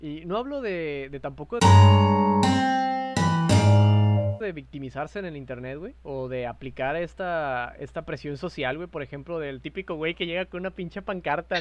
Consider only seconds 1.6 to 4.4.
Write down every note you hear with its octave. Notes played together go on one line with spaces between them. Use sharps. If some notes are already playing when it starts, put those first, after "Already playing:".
G2 G#3 C#5 A#5
C4
E3
G#2 D5 F5